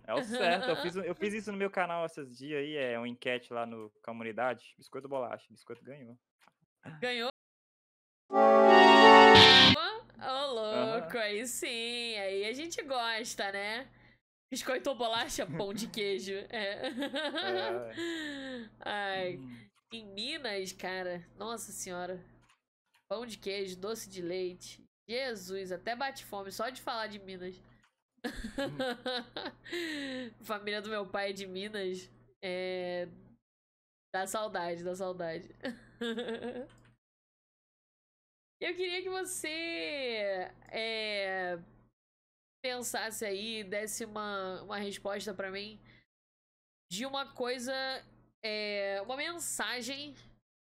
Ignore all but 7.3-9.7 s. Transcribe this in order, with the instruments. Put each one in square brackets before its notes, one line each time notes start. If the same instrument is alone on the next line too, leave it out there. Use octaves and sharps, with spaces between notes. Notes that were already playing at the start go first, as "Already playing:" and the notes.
[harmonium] A3 C#4 G4
[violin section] F#4 A#5
[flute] A4
[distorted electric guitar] G2 C4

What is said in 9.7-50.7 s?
Ô, oh, louco, uhum. aí sim. Aí a gente gosta, né? Biscoito ou bolacha? Pão de queijo. É. é. Ai. Hum. Em Minas, cara, nossa senhora. Pão de queijo, doce de leite, Jesus, até bate fome só de falar de Minas. Família do meu pai é de Minas. É. Dá saudade, dá saudade. Eu queria que você é, pensasse aí, desse uma, uma resposta para mim de uma coisa, é, uma mensagem